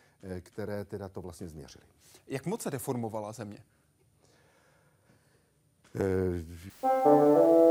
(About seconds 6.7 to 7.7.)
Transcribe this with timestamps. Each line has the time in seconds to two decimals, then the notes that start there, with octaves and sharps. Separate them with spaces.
6.84 C4
7.05 D3
7.21 D3
7.35 E3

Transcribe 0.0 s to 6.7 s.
eh, které teda to vlastně změřili. Jak moc se deformovala země? Eh,